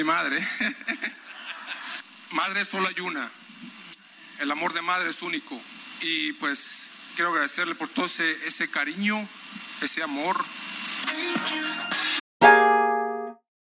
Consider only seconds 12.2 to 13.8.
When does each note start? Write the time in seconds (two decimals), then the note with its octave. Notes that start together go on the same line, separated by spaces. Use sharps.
12.41 A#3 G4 G#4 C#5 F5 G#5